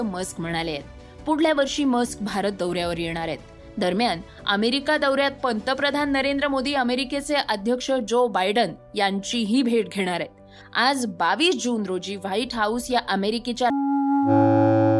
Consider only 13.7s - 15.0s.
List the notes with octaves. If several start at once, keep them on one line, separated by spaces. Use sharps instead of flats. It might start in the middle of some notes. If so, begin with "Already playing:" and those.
Already playing: C#4
A2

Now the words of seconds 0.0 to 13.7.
मस्क म्हणाले आहेत. पुढल्या वर्षी मस्क भारत दौऱ्यावर येणार आहेत. दरम्यान अमेरिका दौऱ्यात पंतप्रधान नरेंद्र मोदी अमेरिकेचे अध्यक्ष जो बायडन यांचीही भेट घेणार आहेत. आज बावीस जून रोजी व्हाईट हाऊस या अमेरिकेच्या